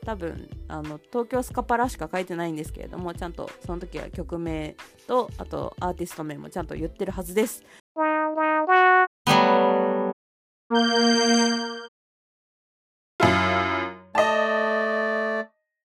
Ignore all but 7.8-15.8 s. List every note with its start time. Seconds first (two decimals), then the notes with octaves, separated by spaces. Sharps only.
7.97 D#4
8.36 D#4
8.67 F#4
9.27 F#3 G3 A3 B3
10.70 A#3 G6
13.20 F#2 E4 F4
14.15 A3 D5 D#5 A5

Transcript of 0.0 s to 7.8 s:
多分、あの、東京スカパラしか書いてないんですけれども、ちゃんとその時は曲名と、あとアーティスト名もちゃんと言ってるはずです。